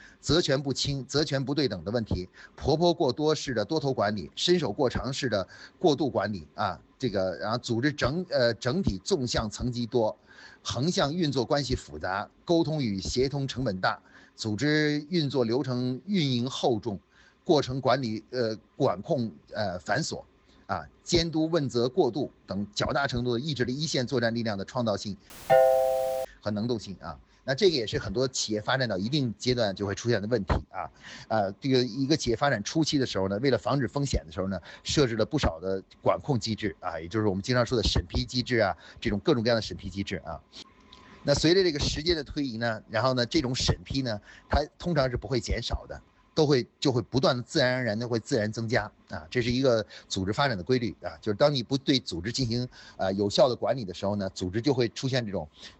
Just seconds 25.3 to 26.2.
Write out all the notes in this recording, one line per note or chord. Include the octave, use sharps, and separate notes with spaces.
C5 E5 G5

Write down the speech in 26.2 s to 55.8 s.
和能动性啊。那这个也是很多企业发展到一定阶段就会出现的问题啊。呃，这个一个企业发展初期的时候呢，为了防止风险的时候呢，设置了不少的管控机制啊，也就是我们经常说的审批机制啊，这种各种各样的审批机制啊。那随着这个时间的推移呢，然后呢，这种审批呢，它通常是不会减少的，都会就会不断的自然而然的会自然增加啊，这是一个组织发展的规律啊，就是当你不对组织进行啊有效的管理的时候呢，组织就会出现这种